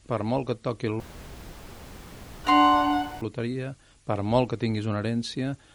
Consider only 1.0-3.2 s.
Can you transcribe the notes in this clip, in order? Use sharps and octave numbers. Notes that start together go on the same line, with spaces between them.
D4 F#5 A#5 C6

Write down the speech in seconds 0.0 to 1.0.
per molt que et toqui la